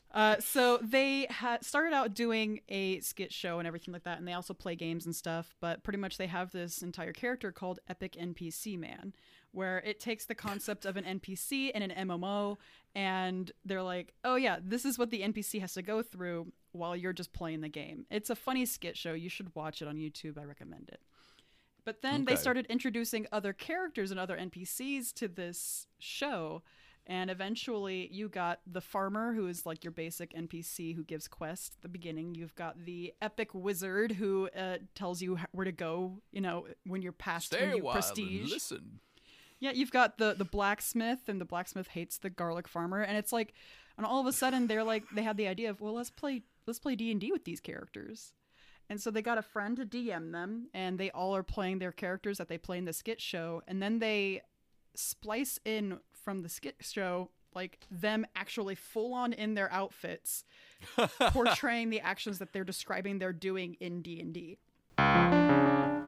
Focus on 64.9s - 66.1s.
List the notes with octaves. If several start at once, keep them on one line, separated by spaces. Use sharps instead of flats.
C#2
F3
D4
C#3
D4
D4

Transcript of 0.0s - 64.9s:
Uh, so they had started out doing a skit show and everything like that, and they also play games and stuff. But pretty much they have this entire character called Epic NPC Man, where it takes the concept of an NPC in an MMO, and they're like, "Oh yeah, this is what the NPC has to go through while you're just playing the game." It's a funny skit show. You should watch it on YouTube. I recommend it. But then they started introducing other characters and other NPCs to this show. And eventually you got the farmer, who is like your basic NPC who gives quests at the beginning. You've got the epic wizard who uh, tells you where to go, you know, when you're past Stay when a you while prestige. and listen. Yeah, you've got the the blacksmith, and the blacksmith hates the garlic farmer, and it's like, and all of a sudden they're like, they had the idea of, well, let's play let's play D and D with these characters, and so they got a friend to DM them, and they all are playing their characters that they play in the skit show, and then they splice in from the skit show like them actually full on in their outfits portraying the actions that they're describing they're doing in D&D.